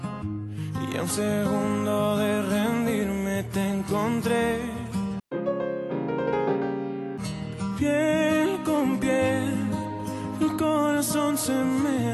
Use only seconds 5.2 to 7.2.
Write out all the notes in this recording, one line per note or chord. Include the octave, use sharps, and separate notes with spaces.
C#3 F3 G#3 C5
C#5
C5
C#3 E3 G3 A#3
A#4
C5
A#4
G#4
C#3 G3 A#3 G4
G4